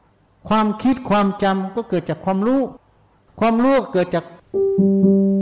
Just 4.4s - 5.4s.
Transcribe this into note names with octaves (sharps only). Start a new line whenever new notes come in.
G4
G3
G3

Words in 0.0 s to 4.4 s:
ความคิดความจำก็เกิดจากความรู้ความรู้เกิดจาก